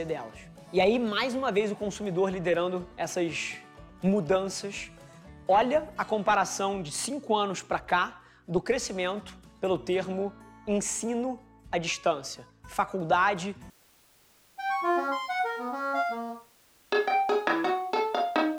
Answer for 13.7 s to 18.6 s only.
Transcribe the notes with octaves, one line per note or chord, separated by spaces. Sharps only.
G5
C#6
F4
C#4
C6
F#5
A#4
B3
C#4
F5
A#3
G#4
G5
G#4
E3
F#4
A4
F5
D#4